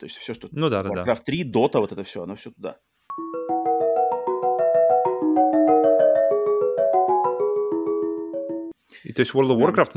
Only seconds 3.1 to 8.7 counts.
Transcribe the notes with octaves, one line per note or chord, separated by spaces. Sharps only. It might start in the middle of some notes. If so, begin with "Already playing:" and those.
Already playing: C#6
E4
B4
E4 F#5
A#4 F#5
A#4 E5
B4 F#5
B4 A#5
F#4 A#5
B4 F#5
B4 E5
B4 E5
B4 F#5
F#4 A#5
D#4
C#5 F#5
D#4 E5
A#4 F#5
C#5 E5
C#5 D#5
C#5 E5
G#4
G#4
B4
C#5 E5
F#4 F#5
F#4 G#5
B4 B5
G#4
G#4
E4
G#4
E4
E4
C#5
E4